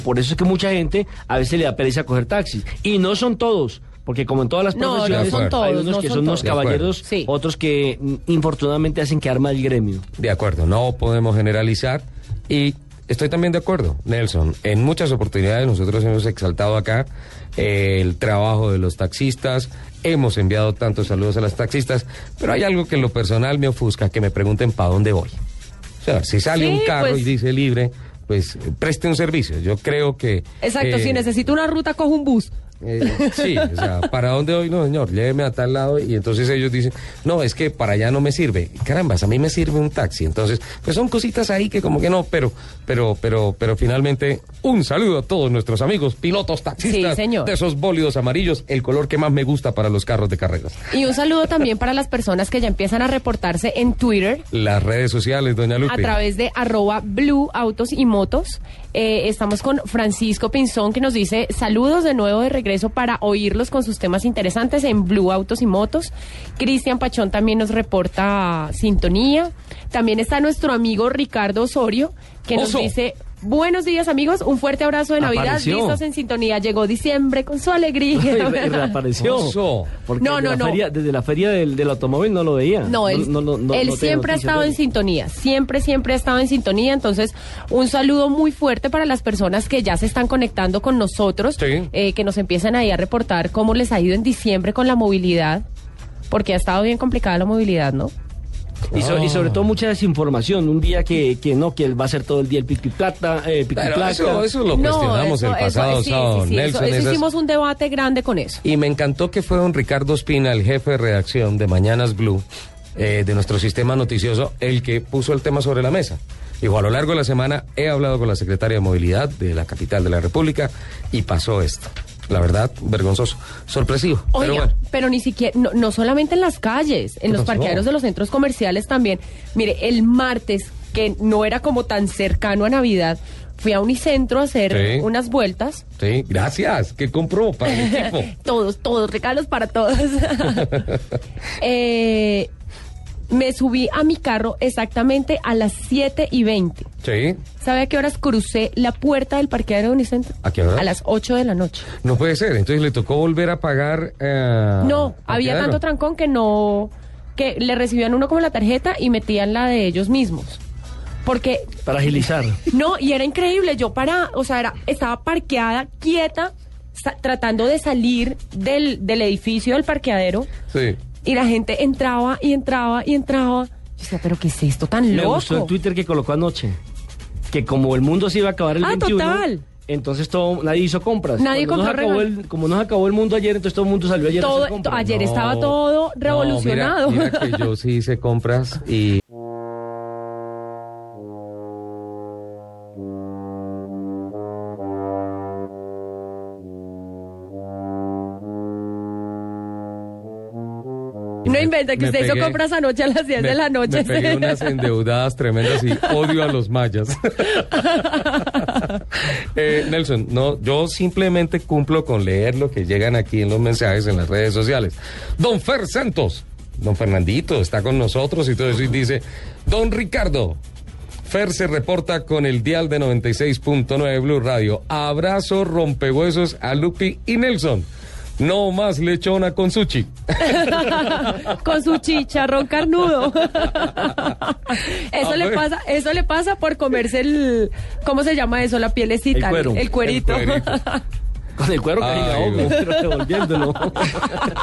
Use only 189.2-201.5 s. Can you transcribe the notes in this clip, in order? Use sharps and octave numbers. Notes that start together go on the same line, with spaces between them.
A#2
G#2
G2
G2
G#2
G2
G2
F#2
G2
G#2
A2
A#2
C3
G#2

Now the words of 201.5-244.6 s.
No me- inventa que usted hizo compras anoche a las 10 de la noche. Me pegué unas endeudadas tremendas y odio a los mayas. Eh, Nelson, no, yo simplemente cumplo con leer lo que llegan aquí en los mensajes en las redes sociales. Don Fer Santos, don Fernandito, está con nosotros y todo eso y dice, Don Ricardo, Fer se reporta con el dial de 96.9 Blue Radio. Abrazo rompehuesos a Lupi y Nelson. No más lechona con sushi. con su chicharrón carnudo. eso A le ver. pasa, eso le pasa por comerse el, ¿cómo se llama eso? La pielecita, El cuero. el cuerito. El cuerito. Con el cuero pero devolviéndolo.